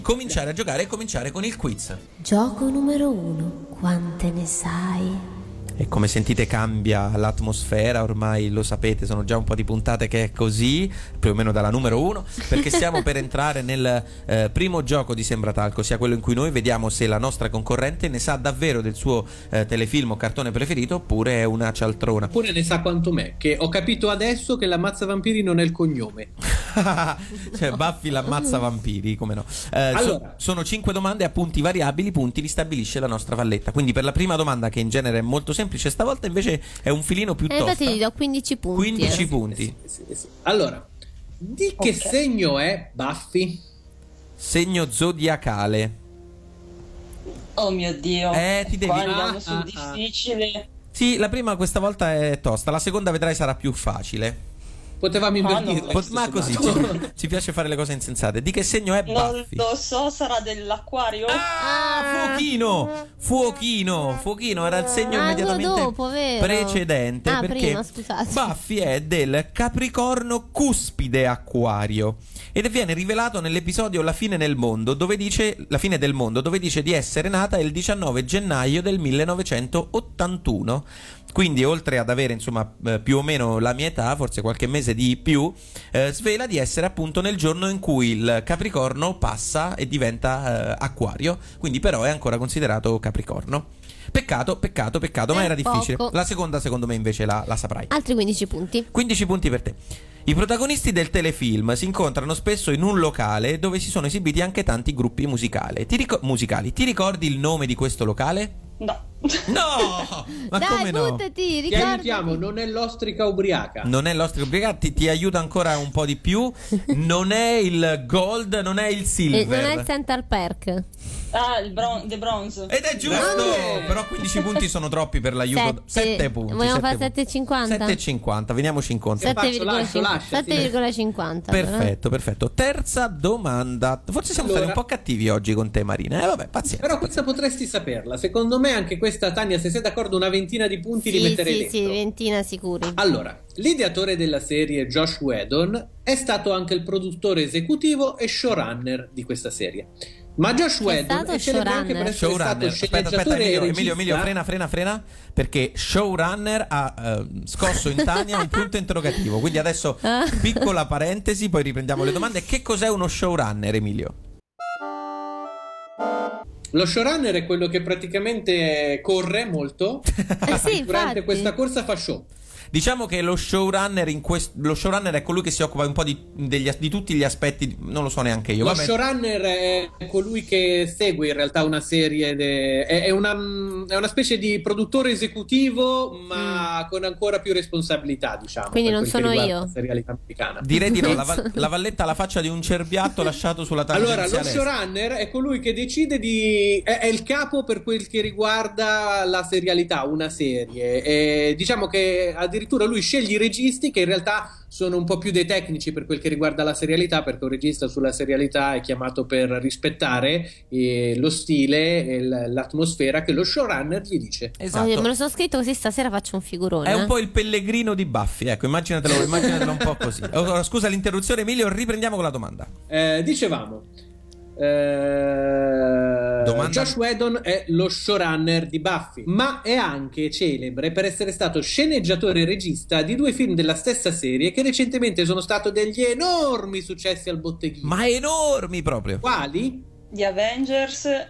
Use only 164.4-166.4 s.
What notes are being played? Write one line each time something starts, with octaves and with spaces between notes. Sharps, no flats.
F5 E6 F6
D4 G4
E5
G#3 A3 B3 D4 F5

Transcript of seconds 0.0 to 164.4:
cominciare a giocare e cominciare con il quiz Gioco numero uno. Quante ne sai? E come sentite cambia l'atmosfera, ormai lo sapete, sono già un po' di puntate che è così, più o meno dalla numero uno, perché stiamo per entrare nel eh, primo gioco di Sembratalco, sia quello in cui noi vediamo se la nostra concorrente ne sa davvero del suo eh, telefilm o cartone preferito oppure è una cialtrona. Oppure ne sa quanto me, che ho capito adesso che l'ammazza vampiri non è il cognome. cioè Buffy l'ammazza vampiri, come no. Eh, so- Allora. sono cinque domande a punti variabili, punti li stabilisce la nostra valletta. Quindi per la prima domanda, che in genere è molto semplice, stavolta invece è un filino più Eh, tosta. infatti gli do 15 punti. 15 eh. punti. Sì, sì. Allora, di che segno è Buffy? Segno zodiacale. Oh mio dio. Eh, ti devi- Qua andiamo Ah, sul ah, ah. difficile. Sì, la prima questa volta è tosta, la seconda vedrai sarà più facile. Potevamo Ah, no. invertirla. Ma così, ci, ci piace fare le cose insensate. Di che segno è Non Buffy? lo so, sarà dell'acquario? Ah, fuochino! Fuochino! Fuochino era il segno Ah, immediatamente dopo, vero? precedente. Ah, perché prima. Buffy è del Capricorno cuspide acquario. Ed viene rivelato nell'episodio La fine nel mondo, dice La fine del mondo, dove dice di essere nata il 19 gennaio del 1981. Quindi, oltre ad avere insomma eh, più o meno la mia età, forse qualche mese di più, eh, svela di essere appunto nel giorno in cui il Capricorno passa e diventa eh, acquario. Quindi, però, è ancora considerato Capricorno. Peccato, peccato, peccato, ma È era difficile. poco. La seconda, secondo me, invece la, la saprai. Altri 15 punti. 15 punti per te. I protagonisti del telefilm si incontrano spesso in un locale dove si sono esibiti anche tanti gruppi musicali. Ti, rico- musicali. Ti ricordi il nome di questo locale? No. No! Ma Dai, come no? buttati, Ti aiutiamo, non è l'ostrica ubriaca. Non è l'ostrico brigati, ti aiuta ancora un po' di più. Non è il gold, non è il Eh, silver. non è il Central Perk. Ah, il bron- The Bronze. Ed è giusto! Grande! Però 15 punti sono troppi per l'aiuto. Sette. 7 punti. Vogliamo fare punti. 7,50? 7,50, veniamoci incontro. Che faccio? Lascio, lascia, sì. 7,50. però. Perfetto, perfetto. Terza domanda. Forse siamo Allora- stati un po' cattivi oggi con te, Marina. Eh, vabbè, pazienza. Però questa potresti saperla. Secondo me anche questa, Tania, se sei d'accordo, una ventina di punti li Sì, metterei sì, dentro. sì, ventina sicuri. Allora, l'ideatore della serie Josh Whedon è stato anche il produttore esecutivo e showrunner di questa serie. Ma Josh Whedon stato è celebre anche per showrunner? essere Showrunner. stato Aspetta, aspetta, Emilio. Emilio, Emilio, frena, frena, frena. Perché showrunner ha eh, scosso in Tania un punto interrogativo. Quindi adesso, Ah. piccola parentesi, poi riprendiamo le domande. Che cos'è uno showrunner, Emilio?